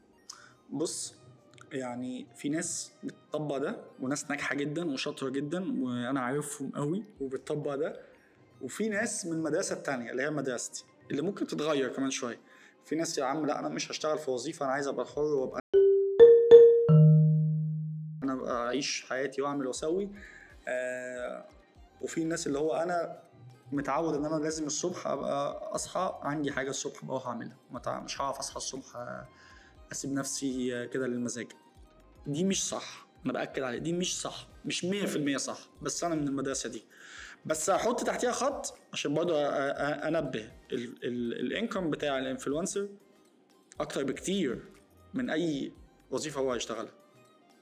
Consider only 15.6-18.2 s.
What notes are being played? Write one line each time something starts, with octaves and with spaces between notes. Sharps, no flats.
G4
A#4
A#4
D#3